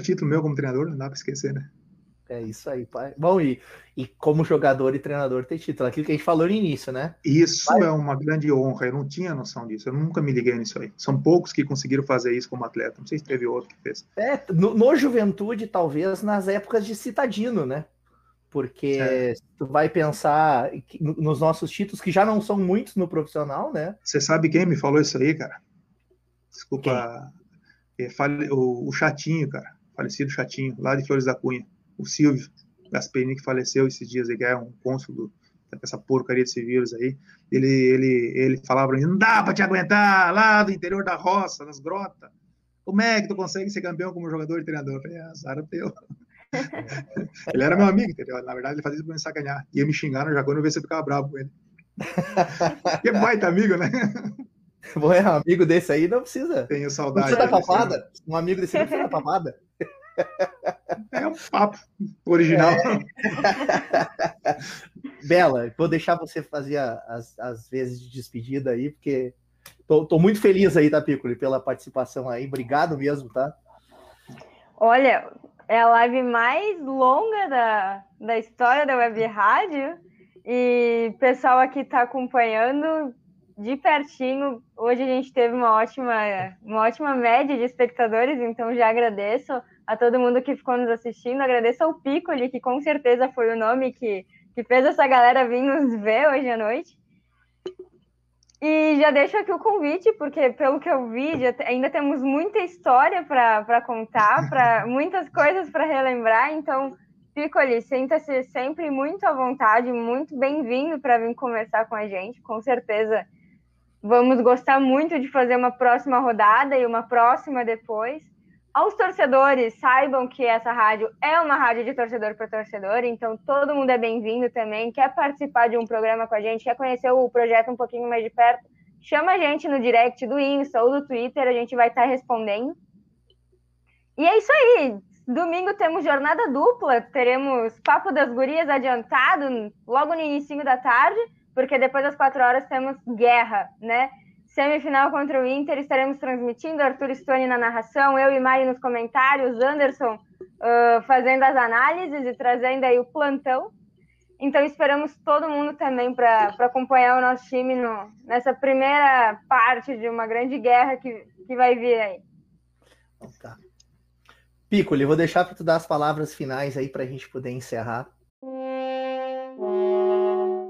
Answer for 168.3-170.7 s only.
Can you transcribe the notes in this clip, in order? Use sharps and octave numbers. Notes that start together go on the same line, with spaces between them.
C4
G#3 F#4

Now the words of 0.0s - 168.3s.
título meu como treinador, não dá para esquecer, né? É isso aí, pai. Bom, e, e como jogador e treinador ter título, aquilo que a gente falou no início, né? Isso é uma grande honra, eu não tinha noção disso, eu nunca me liguei nisso aí. São poucos que conseguiram fazer isso como atleta, não sei se teve outro que fez. É, no, no Juventude, talvez nas épocas de Citadino, né? Porque é. tu vai pensar nos nossos títulos, que já não são muitos no profissional, né? Você sabe quem me falou isso aí, cara? Desculpa, é, o, o Chatinho, cara, falecido Chatinho, lá de Flores da Cunha o Silvio Gasperini, que faleceu esses dias, que é um cônsul dessa porcaria desse vírus aí, ele, ele, ele falava pra mim, não dá pra te aguentar lá do interior da roça, das grotas. Como é que tu consegue ser campeão como jogador e treinador? Eu falei, ah, azar teu. ele era meu amigo, entendeu? Na verdade, ele fazia isso pra me sacanhar. Ia me xingar no Jagone, ver se eu ficava bravo com ele. que baita amigo, né? Bom, é um amigo desse aí não precisa. Tenho saudade. Não precisa da papada. Um amigo desse não precisa da papada. É um papo original. É. Bela, vou deixar você fazer as, as vezes de despedida aí, porque tô, tô muito feliz aí, tá, Piccoli, pela participação aí. Obrigado mesmo, tá? Olha, é a live mais longa da, da história da Web Rádio e o pessoal aqui está acompanhando de pertinho. Hoje a gente teve uma ótima, uma ótima média de espectadores, então já agradeço a todo mundo que ficou nos assistindo. Agradeço ao Piccoli, que com certeza foi o nome que, que fez essa galera vir nos ver hoje à noite. E já deixo aqui o convite, porque pelo que eu vi, ainda temos muita história para contar, para muitas coisas para relembrar. Então, Piccoli, sinta-se sempre muito à vontade, muito bem-vindo para vir conversar com a gente. Com certeza vamos gostar muito de fazer uma próxima rodada e uma próxima depois. Aos torcedores, saibam que essa rádio é uma rádio de torcedor para torcedor, então todo mundo é bem-vindo também. Quer participar de um programa com a gente, quer conhecer o projeto um pouquinho mais de perto, chama a gente no direct do Insta ou do Twitter, a gente vai estar respondendo. E é isso aí. Domingo temos jornada dupla, teremos Papo das Gurias adiantado logo no início da tarde, porque depois das quatro horas temos guerra, né? Semifinal contra o Inter, estaremos transmitindo, Arthur Stone na narração, eu e Mari nos comentários, Anderson uh, fazendo as análises e trazendo aí o plantão. Então esperamos todo mundo também para acompanhar o nosso time no, nessa primeira parte de uma grande guerra que, que vai vir aí. Então tá. Piccoli, vou deixar para tu dar as palavras finais aí para a gente poder encerrar.